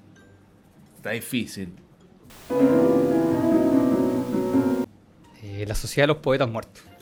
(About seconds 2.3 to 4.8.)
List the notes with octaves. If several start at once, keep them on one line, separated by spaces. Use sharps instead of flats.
C#3 B3 C#4
A#3 C4
E3 C4 D4
F4 G4
C#3
E3
B2 D#4
E4
F#3 C#4 D#4
B2 C4 D4
F#3
B2
F#3
B2 A#3 C4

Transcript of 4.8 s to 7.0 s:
Eh, la Sociedad de los Poetas Muertos.